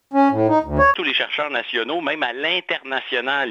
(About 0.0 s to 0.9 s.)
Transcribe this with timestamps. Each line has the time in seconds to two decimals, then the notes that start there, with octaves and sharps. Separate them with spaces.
0.14 C#4
0.31 A2
0.48 D#4
0.64 D2
0.79 C#5